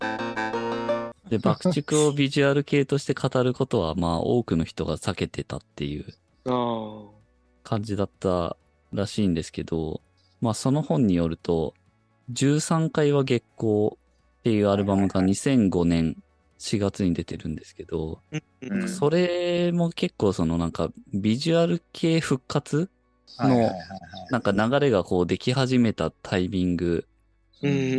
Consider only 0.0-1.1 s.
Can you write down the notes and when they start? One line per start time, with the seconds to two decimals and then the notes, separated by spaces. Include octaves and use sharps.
0.01 A2 C4
0.18 A#2 C4
0.36 A2 C4
0.53 A#2 A#4
0.72 C4
0.89 D5